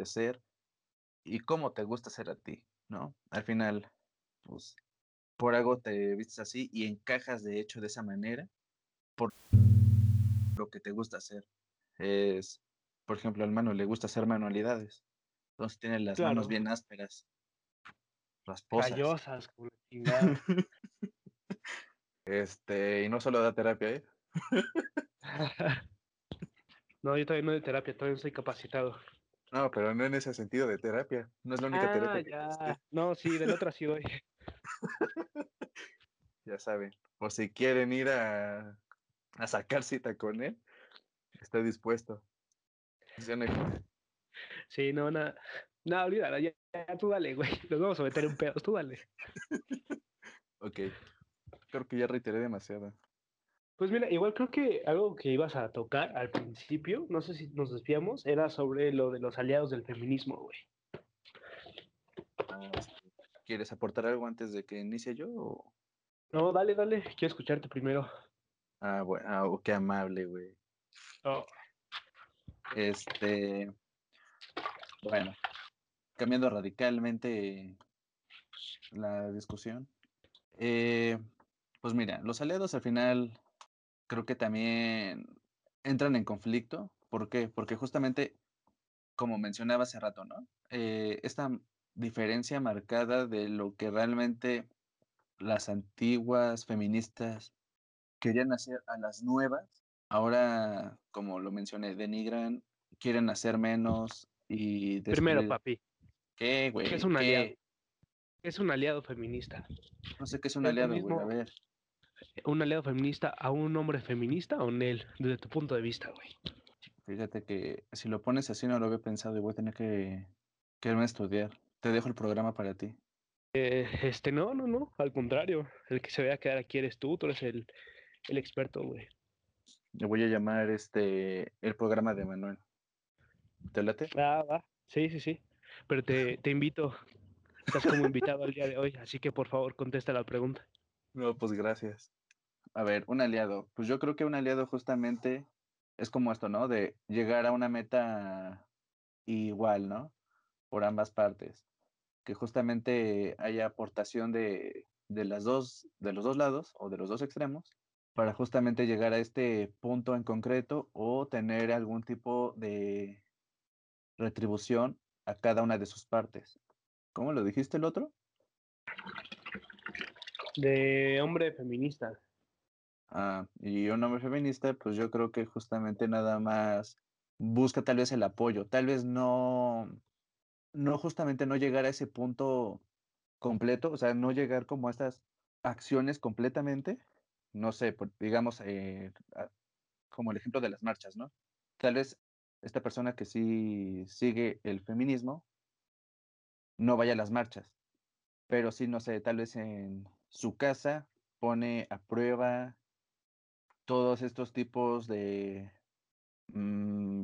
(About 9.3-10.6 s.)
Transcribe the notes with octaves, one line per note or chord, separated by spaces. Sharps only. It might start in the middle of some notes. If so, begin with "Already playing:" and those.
G2 A#2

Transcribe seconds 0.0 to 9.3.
de ser y cómo te gusta ser a ti, ¿no? Al final, pues por algo te vistes así y encajas de hecho de esa manera por